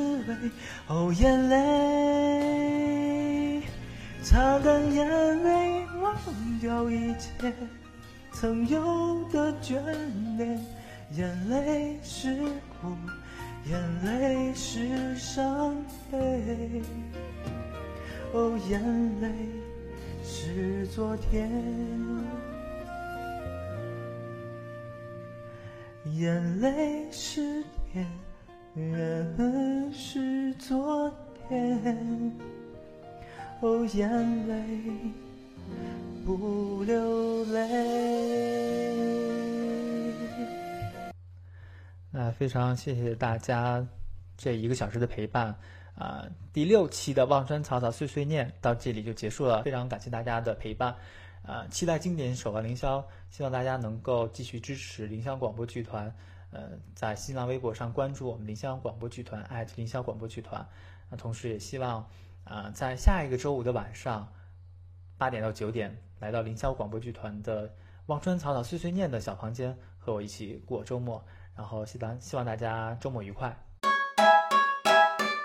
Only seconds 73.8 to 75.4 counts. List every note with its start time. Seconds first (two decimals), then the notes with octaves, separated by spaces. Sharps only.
73.83 C#5
74.18 E5 G#5 B5
74.51 C#5
74.85 E5 G#5 B5
75.19 D5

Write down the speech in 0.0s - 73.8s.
味。哦，眼泪。擦干眼泪，忘掉一切曾有的眷恋。眼泪是苦，眼泪是伤悲。哦，眼泪是昨天，眼泪是天，人是昨天。哦，眼泪不流泪。那非常谢谢大家这一个小时的陪伴啊！第六期的《望川草草碎碎念》到这里就结束了，非常感谢大家的陪伴啊！期待经典手环凌霄，希望大家能够继续支持凌霄广播剧团，呃，在新浪微博上关注我们凌霄广播剧团凌霄广播剧团。那同时也希望。啊，在下一个周五的晚上八点到九点，来到凌霄广播剧团的《望川草草碎碎念》的小房间，和我一起过周末。然后希望希望大家周末愉快，